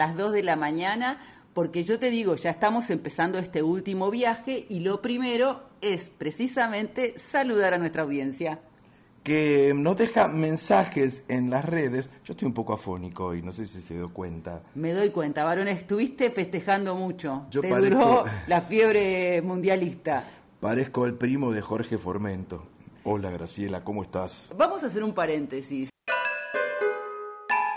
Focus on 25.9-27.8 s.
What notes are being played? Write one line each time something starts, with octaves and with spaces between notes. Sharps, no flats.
C5 D5 E5 B5 F#6 D#7
G#6 E7
B4 C5 D5
G#4 B4
G#5 A5 B5 A6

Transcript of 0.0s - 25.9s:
las 2 de la mañana, porque yo te digo, ya estamos empezando este último viaje y lo primero es precisamente saludar a nuestra audiencia que nos deja mensajes en las redes. Yo estoy un poco afónico hoy, no sé si se dio cuenta. Me doy cuenta, varón, estuviste festejando mucho. Yo Te parezco- duró la fiebre mundialista. Parezco el primo de Jorge Formento. Hola Graciela, ¿cómo estás? Vamos a hacer un paréntesis,